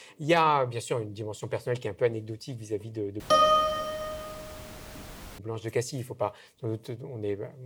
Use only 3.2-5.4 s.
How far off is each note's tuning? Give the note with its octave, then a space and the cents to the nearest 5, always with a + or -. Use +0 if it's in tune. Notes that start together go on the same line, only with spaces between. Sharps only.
D#5 -10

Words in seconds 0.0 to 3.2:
il y a bien sûr une dimension personnelle qui est un peu anecdotique vis-à-vis de,